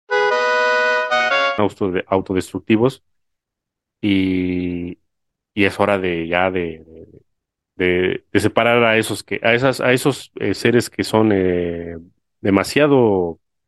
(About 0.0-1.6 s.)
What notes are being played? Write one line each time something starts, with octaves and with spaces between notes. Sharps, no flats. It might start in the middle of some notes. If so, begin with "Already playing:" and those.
G#4 B4
B4 D#5
D#5 F#5
C#5 F5